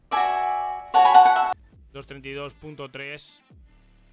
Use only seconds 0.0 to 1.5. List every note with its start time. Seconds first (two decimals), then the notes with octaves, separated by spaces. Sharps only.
0.11 F#4 A4 D5 E5 G#5
0.94 F#4 A4 C#5 F#5 A5
1.05 G#5 B5
1.14 F#5 A5
1.25 F#5
1.36 E5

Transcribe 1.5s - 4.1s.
2.32.3.